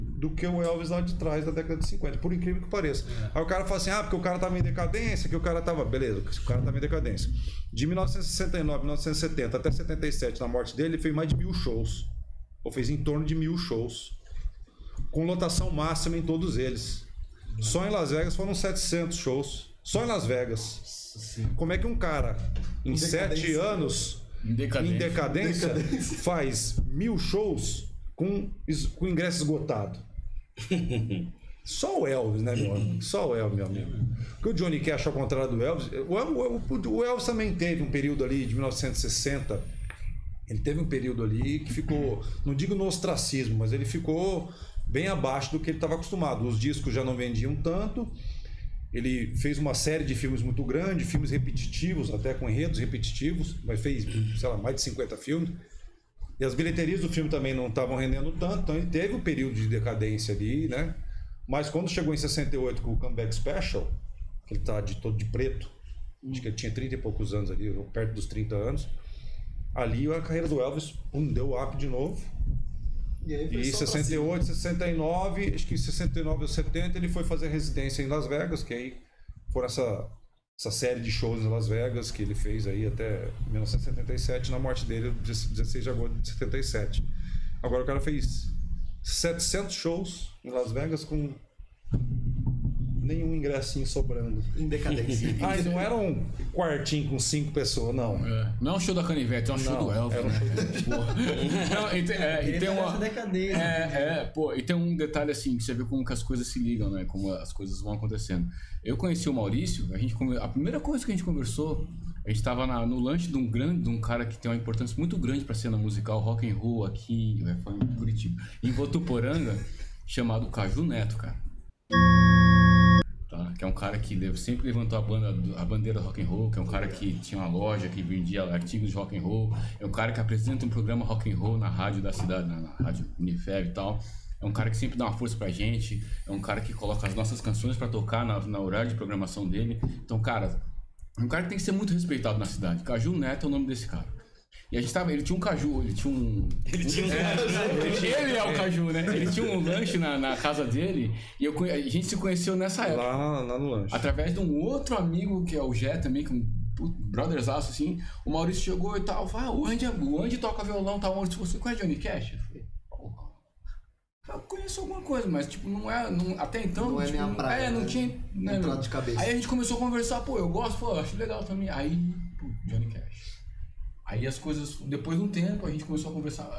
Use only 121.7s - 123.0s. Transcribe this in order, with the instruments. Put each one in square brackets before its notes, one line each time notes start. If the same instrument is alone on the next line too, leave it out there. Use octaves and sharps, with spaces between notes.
[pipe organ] D#2 A2 F3 C#6 G#6 A#6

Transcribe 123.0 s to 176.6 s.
Tá? Que é um cara que sempre levantou a, banda, a bandeira do rock and roll, que é um cara que tinha uma loja que vendia artigos de rock and roll, é um cara que apresenta um programa rock and roll na rádio da cidade, na, na rádio Unifeb e tal. É um cara que sempre dá uma força pra gente, é um cara que coloca as nossas canções pra tocar na, na horário de programação dele. Então, cara, é um cara que tem que ser muito respeitado na cidade. Caju Neto é o nome desse cara. E a gente tava, ele tinha um caju, ele tinha um. Ele tinha um Ele, ele é o caju, né? Ele tinha um lanche na, na casa dele e eu, a gente se conheceu nessa época. Lá, lá no lanche. Através de um outro amigo que é o Jé também, que é um puto brotherzaço assim. O Maurício chegou e tal. Falou, ah, o Andy, o Andy toca violão, tal. O Maurício, você conhece Johnny Cash? Eu falei, "Pô, eu conheço alguma coisa, mas tipo, não é. não- até então. Não é tipo, minha praia, É, não né? tinha. Não né, de cabeça. Aí a gente começou a conversar, pô, eu gosto, pô, eu acho legal também. Aí, pô, Johnny Cash. Aí as coisas, depois de um tempo, a gente começou a conversar.